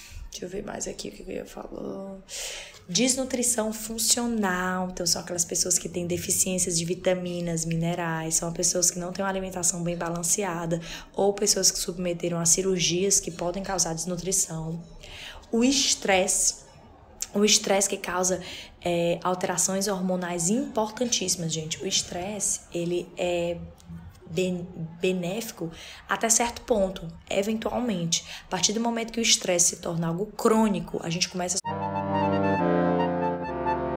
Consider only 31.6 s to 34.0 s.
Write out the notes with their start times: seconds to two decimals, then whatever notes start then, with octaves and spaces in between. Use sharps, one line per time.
31.65 G2 D#3 G3 A#5
31.81 A5
31.95 A5
32.13 A#5
32.21 A5
32.32 A#5
32.43 A5
32.55 F2 D3 F3
32.99 A#5
33.21 A5
33.43 D2 C3 F3 A5
33.66 A5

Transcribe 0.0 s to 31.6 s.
deixa eu ver mais aqui o que eu ia falar. Desnutrição funcional, então são aquelas pessoas que têm deficiências de vitaminas, minerais, são pessoas que não têm uma alimentação bem balanceada ou pessoas que submeteram a cirurgias que podem causar desnutrição. O estresse, o estresse que causa é, alterações hormonais importantíssimas, gente. O estresse, ele é benéfico até certo ponto, eventualmente. A partir do momento que o estresse se torna algo crônico, a gente começa a